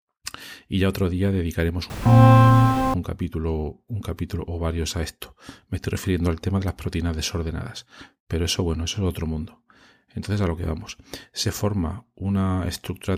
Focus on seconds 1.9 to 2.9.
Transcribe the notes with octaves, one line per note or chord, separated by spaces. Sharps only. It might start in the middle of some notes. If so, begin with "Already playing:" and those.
A#2 C4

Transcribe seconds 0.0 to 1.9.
Y ya otro día dedicaremos